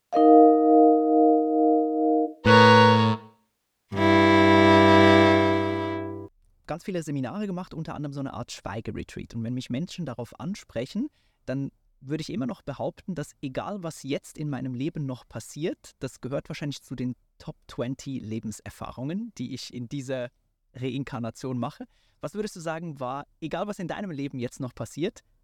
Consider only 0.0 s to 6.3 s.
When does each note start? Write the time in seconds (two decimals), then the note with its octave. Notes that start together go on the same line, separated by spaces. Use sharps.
0.13 D#4 A#4 D#5 F5
2.46 A2 A#4 B4 C#5
3.95 G2 E4